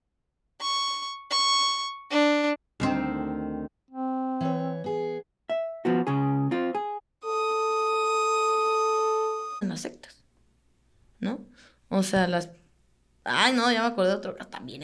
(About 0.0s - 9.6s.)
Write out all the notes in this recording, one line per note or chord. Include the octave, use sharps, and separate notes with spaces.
C#6
C#6
D4
D2 D#3 C4
C4
E3 C#5
B3 G#4
E5
F3 B3 F#4
C#2 C#3 G#4
C4 F4
G#4
A4 D#6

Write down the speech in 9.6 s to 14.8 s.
en las sectas, ¿no? O sea, las... Ay, no, ya me acordé de otro. También